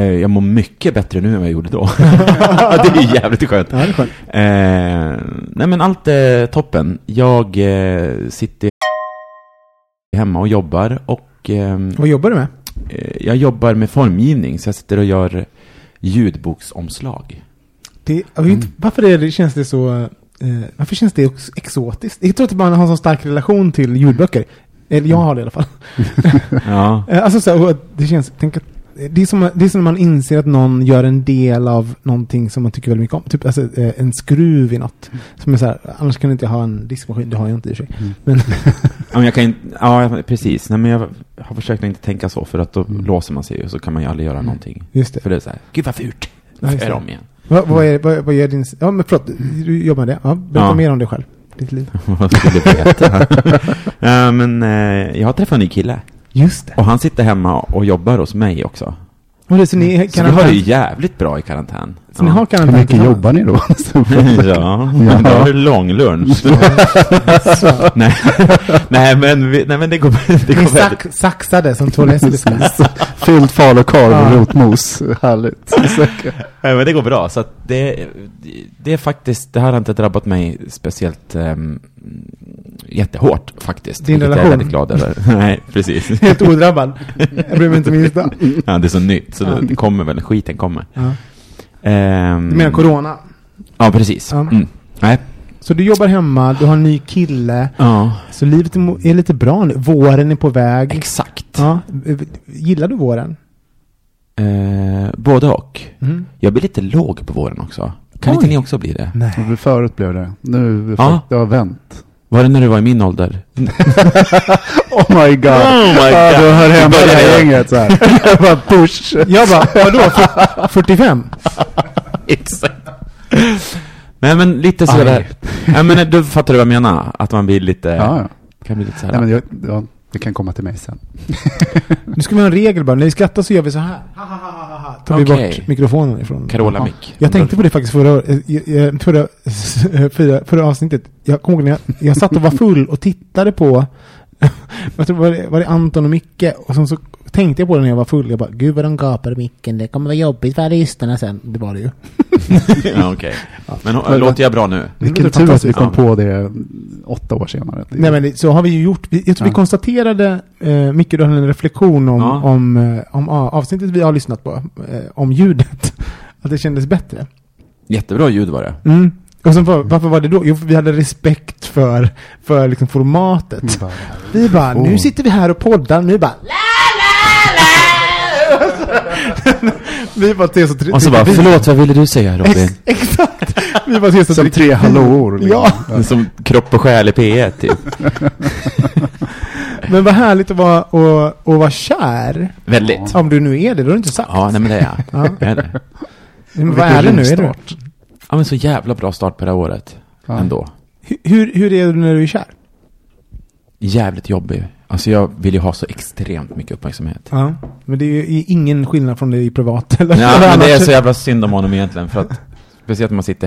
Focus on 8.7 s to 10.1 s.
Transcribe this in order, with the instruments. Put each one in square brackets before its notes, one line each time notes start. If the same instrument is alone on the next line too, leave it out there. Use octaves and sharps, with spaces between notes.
[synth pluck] D#5 F#5 C6 A#6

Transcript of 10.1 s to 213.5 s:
hemma och jobbar och ehm, Vad jobbar du med? eh, jag jobbar med formgivning så jag sitter och gör ljudboksomslag. Det, vet inte, varför är det, känns det så... Eh, varför känns det också exotiskt? Jag tror att man har en så stark relation till ljudböcker. Eller jag har det i alla fall. Ja. Eh, alltså så här, det känns... Tänk att, det är, som, det är som när man inser att någon gör en del av någonting som man tycker väldigt mycket om. Typ alltså, eh, en skruv i något. Som är så här, annars kan du inte ha en diskmaskin. Det har jag inte i och för sig. Men, Ja, men jag kan inte, ja, precis. Nej, men jag har försökt att inte tänka så, för att då låser man sig och så kan man ju aldrig göra någonting. just det. För det är så här, gud vad fult. Ja, göra om igen. Vad, vad, är, vad, vad gör din... Ja, men förlåt. Du jobbar med det. Ja, berätta Ja. mer om dig själv. Ditt liv. Vad skulle du veta? ja, men eh, jag har träffat en ny kille. Just det. Och han sitter hemma och jobbar hos mig också. Och det så ni Så vi har det ju jävligt bra i karantän. Så ni har Hur karantän mycket tillsammans? jobbar ni då? ja, men då har du lång lunch. nej, nej, men, vi, nej, men det går, det Ni går sax, saxade som två lesbiska. Fylld falukorv och Ja. rotmos. Härligt. Nej, men det går bra. Så att det, det är faktiskt, det här har inte drabbat mig speciellt um, jättehårt faktiskt. Din relation? Jag är väldigt glad över. Nej, precis. Helt odrabbad. Jag bryr mig inte minsta. Ja, det är så nytt, så det, det kommer väl, skiten kommer. Ja. Ehm, Du menar corona? Ja, precis. Ja. Mm. Nej. Så du jobbar hemma, du har en ny kille. Ja, Så livet är lite bra nu. Våren är på väg. exakt. Ja. Gillar du våren? Eh, både och. Mm. Jag blir lite låg på våren också. Kan Oj. inte ni också bli det? Nej. Förut blev det. Nu Ja. det har vänt. Var det när du var i min ålder? Oh my god. Oh my God. du hör hemma i det här gänget så här. Bara push. Jag bara, vadå? Fyr- 45? Exakt. Nej men lite sådär. Ja men du fattar du vad jag menar? Att man blir lite, Ja, ja. kan bli lite såhär. Nej, men jag, ja, det kan komma till mig sen. Nu ska vi ha en regel bara. När vi skrattar så gör vi så här. Ha, ha, ha, ha. Tar vi Okej. bort mikrofonen ifrån. Carola mick. Jag tänkte på det faktiskt förra, eh, eh, förra, förra, förra avsnittet. Jag kommer ihåg när jag, jag satt och var full och tittade på, jag tror var det, var det Anton och Micke? Och sen så tänkte jag på det när jag var full. Jag bara, gud vad de gapar i micken. Det kommer vara jobbigt för lyssnarna sen. Det var det ju. ja okej. Men hon- låter jag bra nu? Vilken tur att vi kom på det åtta år senare. Nej men så har vi ju gjort. Vi, jag tror vi Ja. konstaterade, eh, Micke du hade en reflektion om, Ja. om, eh, om ah, avsnittet vi har lyssnat på. Eh, om ljudet. Att det kändes bättre. Jättebra ljud var det. Mm. Och sen var, varför var det då? Jo, för vi hade respekt för, för liksom formatet. Bara- Vi bara, nu Oh. sitter vi här och poddar, nu bara. Vi bara så tr- Och så bara, förlåt vad ville du säga Robin? Ex- Exakt! Vi bara ter så Som tr- tre hallåor. liksom. Ja. Som kropp och själ i P1 typ. Men vad härligt att vara, och, och vara kär. Väldigt. Om du nu är det, då har du inte sagt. Ja, nej men det är jag. Ja. Jag är det. Men vad är det nu? Är det? rivstart. Ja men så jävla bra start på det här året. Ja. Ändå. Hur- Hur, hur är du när du är kär? Jävligt jobbig. Alltså jag vill ju ha så extremt mycket uppmärksamhet. Ja. Men det är ju ingen skillnad från det i privat eller Ja, men det är så jävla synd om honom egentligen för att Speciellt när man sitter